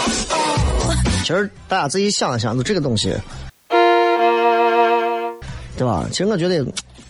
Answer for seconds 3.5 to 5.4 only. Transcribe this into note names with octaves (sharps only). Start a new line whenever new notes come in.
F4 A#4
A#3 F4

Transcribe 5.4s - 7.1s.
对吧？其实我觉得，